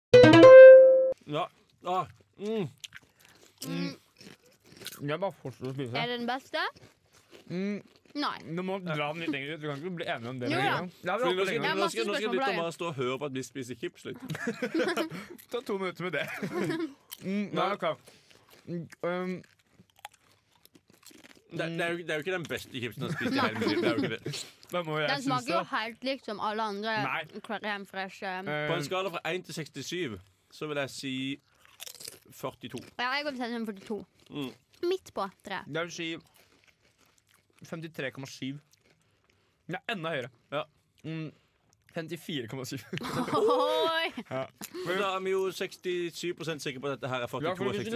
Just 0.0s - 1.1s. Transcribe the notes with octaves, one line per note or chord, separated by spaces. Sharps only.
B4
D#4
E4
C5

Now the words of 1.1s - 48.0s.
Ja. Ah. Mm. Jeg bare fortsetter å spise. Er det den beste? Mm, Nei. du må dra den litt lenger ut. Vi kan ikke bli enige om det. Jo. Ja, vi Fordi nå skal. Ja, nå skal, nå skal lytteren bare stå og høre på at vi spiser chips litt. Ta to minutter med det. Mm, nei, ok. Mm, um, Det, det, er jo, det er jo ikke den beste chipsen jeg har spist i hele mitt liv. Det er jo ikke det. da må jeg Den synes smaker jo det. helt likt som alle andre Nei. crème fresh. eh. På en Um, skala fra 1 til 67 så vil jeg si 42. Ja, jeg går til 42. Mm. Midt på treet. jeg vil si 53,7. Ja, enda høyere. Ja. Mm, 54,7. Oi! Men da er vi jo 67% sikre på at dette her er 42 Ja, for hvis, vi 67.